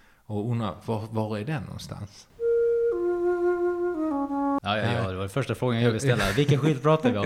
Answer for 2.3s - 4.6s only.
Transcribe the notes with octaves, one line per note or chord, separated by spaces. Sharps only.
A#4
F4
D#4
C#4
C#4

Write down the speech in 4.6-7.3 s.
Ja, ja, ja, det var den första frågan jag ville ställa. Vilken skylt pratar vi om?